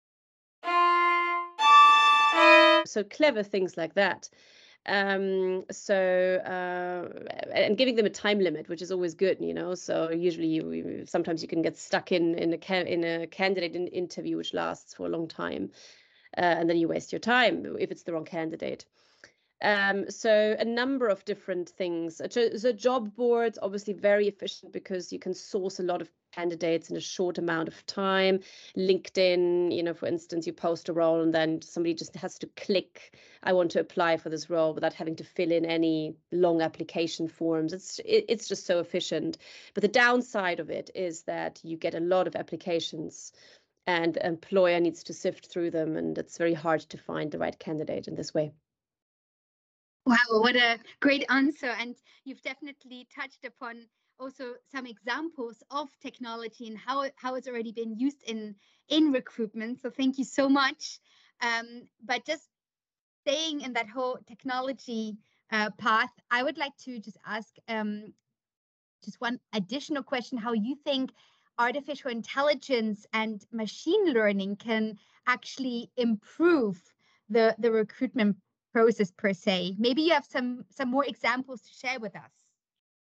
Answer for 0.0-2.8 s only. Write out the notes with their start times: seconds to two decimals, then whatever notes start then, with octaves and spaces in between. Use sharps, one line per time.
0.64 F4
1.59 A5 D6
2.35 E4 D#5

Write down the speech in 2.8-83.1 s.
So clever things like that. Um, so uh, and giving them a time limit, which is always good, you know. So usually, you, sometimes you can get stuck in in a in a candidate in interview which lasts for a long time, uh, and then you waste your time if it's the wrong candidate. Um, so a number of different things. So job boards, obviously very efficient because you can source a lot of candidates in a short amount of time. LinkedIn, you know, for instance, you post a role and then somebody just has to click, I want to apply for this role without having to fill in any long application forms. It's it's just so efficient. But the downside of it is that you get a lot of applications and the employer needs to sift through them and it's very hard to find the right candidate in this way. Wow, what a great answer. And you've definitely touched upon also some examples of technology and how, how it's already been used in, in recruitment. So thank you so much. Um, but just staying in that whole technology uh, path, I would like to just ask um, just one additional question how you think artificial intelligence and machine learning can actually improve the, the recruitment process per se. Maybe you have some some more examples to share with us.